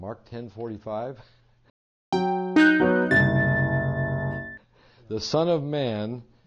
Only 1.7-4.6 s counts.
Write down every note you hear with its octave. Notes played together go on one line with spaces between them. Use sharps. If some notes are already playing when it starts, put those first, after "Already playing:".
F#3 G5
D#4 F#6 G6
F#3 B3 C#5
F#1 C2 A6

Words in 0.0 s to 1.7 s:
Mark ten forty five?